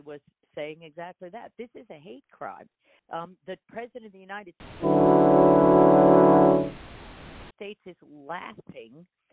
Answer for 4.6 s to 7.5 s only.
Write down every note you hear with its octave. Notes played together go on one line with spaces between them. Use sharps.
D3 F#3 C#4 E4 F#4 B4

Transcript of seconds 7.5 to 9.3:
States is laughing